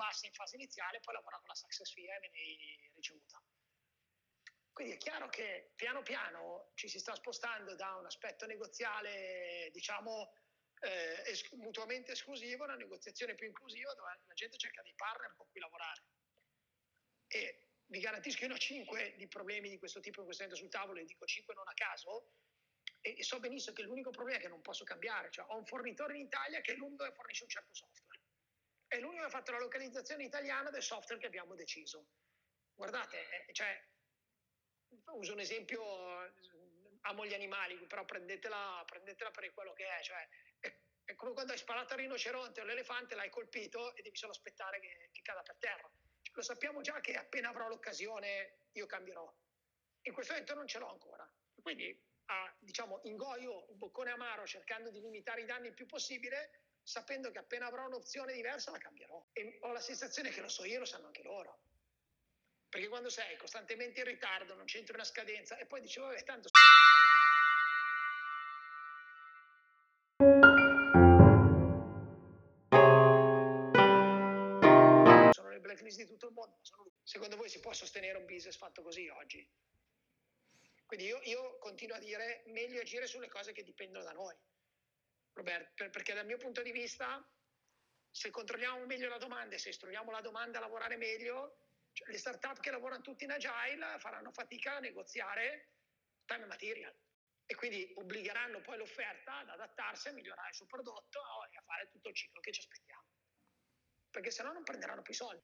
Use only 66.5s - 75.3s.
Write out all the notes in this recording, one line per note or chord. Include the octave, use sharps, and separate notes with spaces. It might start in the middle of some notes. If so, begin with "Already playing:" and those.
D6 E6 F#6 A#6 C7
C#4
F6
D7
F2
G#1
C3 G#4 C#5
G3 B4
C3 D#3 F4
A#2 F3 D#4 E4